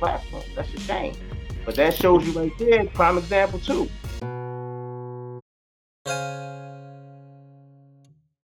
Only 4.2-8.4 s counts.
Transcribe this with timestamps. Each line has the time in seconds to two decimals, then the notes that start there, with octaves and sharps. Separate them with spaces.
4.21 B2
6.06 C#3 C5 F5 G#5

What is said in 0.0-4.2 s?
platform. That's a shame. But that shows you right there, prime example too.